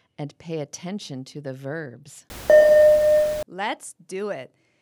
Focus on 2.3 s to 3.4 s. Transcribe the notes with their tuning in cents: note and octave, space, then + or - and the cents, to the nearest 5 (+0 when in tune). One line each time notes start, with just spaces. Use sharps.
D#5 -45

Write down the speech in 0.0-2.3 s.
and pay attention to the verbs.